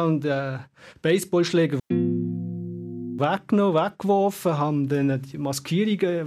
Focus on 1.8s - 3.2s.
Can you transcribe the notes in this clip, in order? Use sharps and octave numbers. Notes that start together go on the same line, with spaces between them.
A2 F3 B3 F4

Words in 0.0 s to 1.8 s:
und äh, Baseballschläger